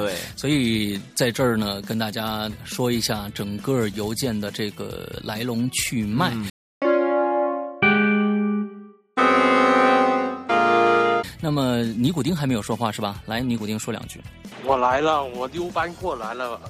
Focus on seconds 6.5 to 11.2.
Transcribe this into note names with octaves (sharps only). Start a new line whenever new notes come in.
C#4 F4 D5
G#3 G4 F#5 G5
F#2 G#3 B3 C4
A#2 D3 G#3 A#3 F4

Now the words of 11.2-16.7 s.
那么尼古丁还没有说话是吧？来，尼古丁说两句。我来了，我溜班过来了。